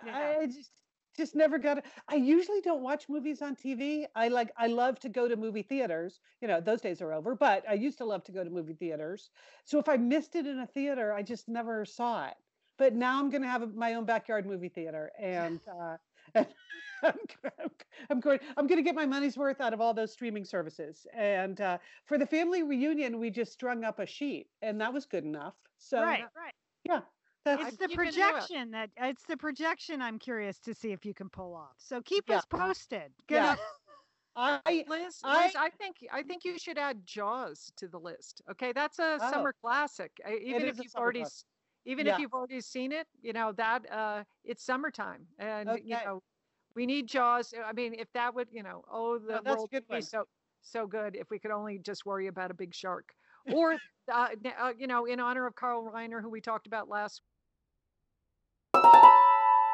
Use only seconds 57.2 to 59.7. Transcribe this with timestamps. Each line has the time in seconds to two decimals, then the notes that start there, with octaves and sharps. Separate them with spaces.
58.74 E6
58.84 A#5
58.93 A5
59.03 B5